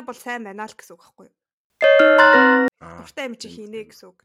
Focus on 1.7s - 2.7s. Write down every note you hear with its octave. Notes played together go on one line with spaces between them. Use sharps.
C#5 D#5 C7
D#4 C#5 F6
A#5 C6 F#6 A6
C4 B4 A#6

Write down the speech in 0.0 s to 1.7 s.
бол сайн байна л гэсэн үг байхгүй юу?